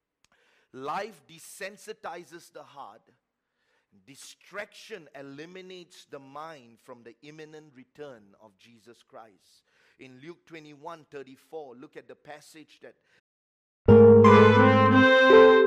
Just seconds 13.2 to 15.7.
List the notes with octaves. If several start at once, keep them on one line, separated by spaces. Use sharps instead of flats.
G#2 A3 G#4 A#4
G#3 A4 B4 C6 D6
C4
C4 C5
G4 A4